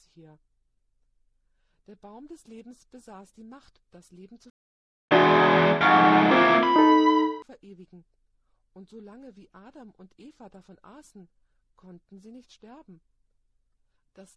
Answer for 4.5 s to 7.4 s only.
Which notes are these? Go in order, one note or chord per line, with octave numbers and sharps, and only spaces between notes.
E2 G#3 D4 F#4 D5
F2 G#2 F#5 C#6 F6
A#3 C4 E4 F4
B5
D#4 A4